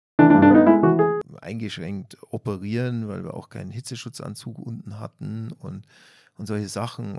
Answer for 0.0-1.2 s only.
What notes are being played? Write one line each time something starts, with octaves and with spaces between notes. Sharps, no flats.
E3 D4
D4
G2
D4
B3 D#4
G#3 E4
E3 F#4
G#4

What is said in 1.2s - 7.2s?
eingeschränkt operieren, weil wir auch keinen Hitzeschutzanzug unten hatten und und solche Sachen.